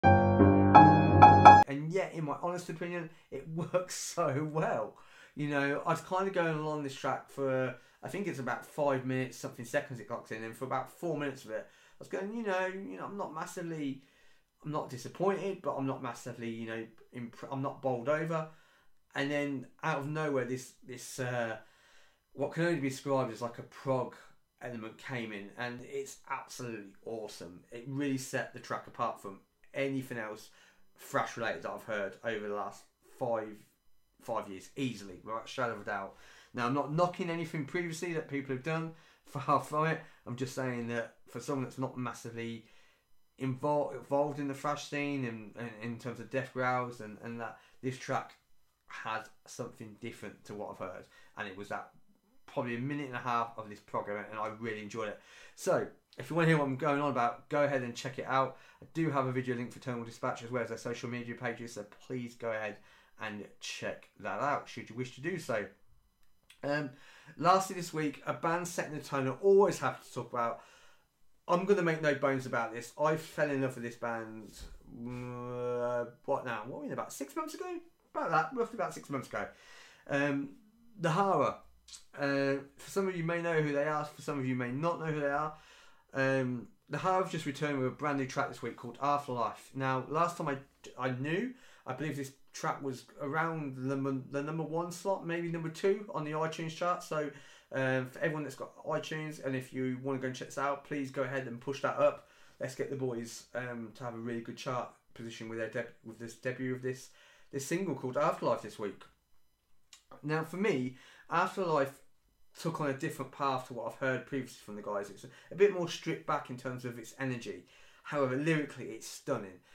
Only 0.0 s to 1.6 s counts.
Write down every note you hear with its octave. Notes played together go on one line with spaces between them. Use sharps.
G1 G5
G2
D#3 G#5
G1
G#5
G#5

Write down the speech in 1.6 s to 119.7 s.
and yet, in my honest opinion, it works so well. You know, I was kind of going along this track for I think it's about five minutes, something seconds it clocks in, and for about four minutes of it, was going, you know, you know, I'm not massively, I'm not disappointed, but I'm not massively, you know, imp- I'm not bowled over. And then out of nowhere, this this uh, what can only be described as like a prog element came in, and it's absolutely awesome. It really set the track apart from anything else thrash related that I've heard over the last five five years easily, without shadow of a doubt. Now I'm not knocking anything previously that people have done, far from it. I'm just saying that for someone that's not massively involved involved in the thrash scene and, and in terms of death growls and, and that this track had something different to what I've heard, and it was that probably a minute and a half of this program, and I really enjoyed it. So if you want to hear what I'm going on about, go ahead and check it out. I do have a video link for Terminal Dispatch as well as their social media pages, so please go ahead and check that out should you wish to do so. Um, lastly, this week, a band setting the tone I always have to talk about. I'm going to make no bones about this. I fell in love with this band, uh, what now? What we about six months ago? About that, roughly about six months ago. Um, the Hara. Uh, for some of you may know who they are, for some of you may not know who they are. Um, the Hive just returned with a brand new track this week called Afterlife. Now, last time I, I knew, I believe this track was around the number, the number one slot, maybe number two on the iTunes chart. So, um, for everyone that's got iTunes, and if you want to go and check this out, please go ahead and push that up. Let's get the boys um, to have a really good chart position with their deb- with this debut of this this single called Afterlife this week. Now, for me, Afterlife took on a different path to what I've heard previously from the guys. It's a bit more stripped back in terms of its energy. However, lyrically, it's stunning.